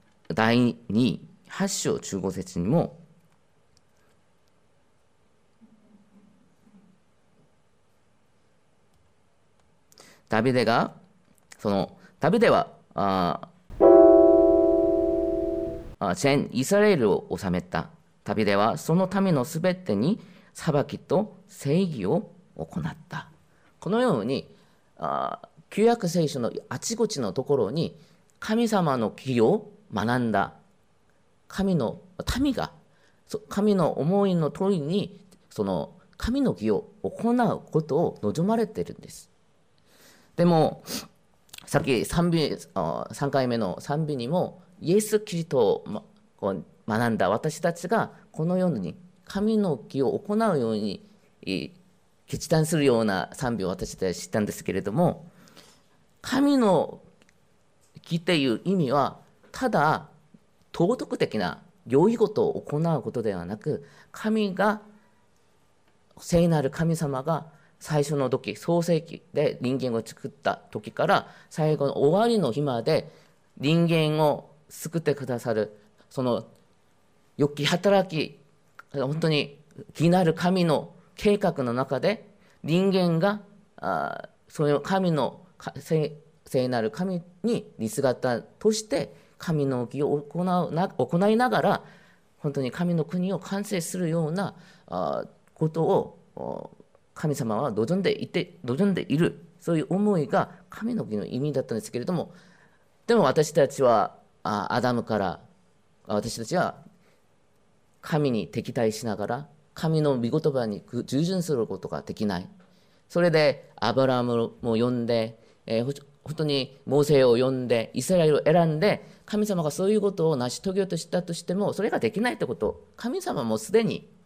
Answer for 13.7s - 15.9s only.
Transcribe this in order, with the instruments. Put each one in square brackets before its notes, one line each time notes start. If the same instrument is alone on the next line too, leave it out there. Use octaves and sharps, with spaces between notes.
[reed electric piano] E4 F4 G4 B4 C#5 E5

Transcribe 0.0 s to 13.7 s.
第2、8章15節にも、ダビデが、その、ダビデは、あ